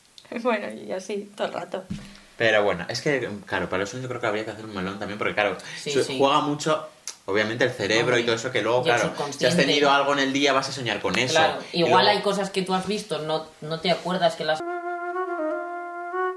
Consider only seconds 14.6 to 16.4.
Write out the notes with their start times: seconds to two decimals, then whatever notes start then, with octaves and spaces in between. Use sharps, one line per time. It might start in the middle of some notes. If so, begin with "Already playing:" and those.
Already playing: F4
15.14 F#4
15.26 F4
15.39 D#4
15.51 F4
16.12 F#4